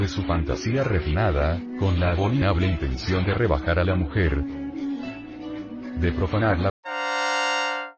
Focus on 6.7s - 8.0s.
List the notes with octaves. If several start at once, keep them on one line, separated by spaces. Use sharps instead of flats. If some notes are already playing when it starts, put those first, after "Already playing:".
D4 C5 F5 F#5 A#5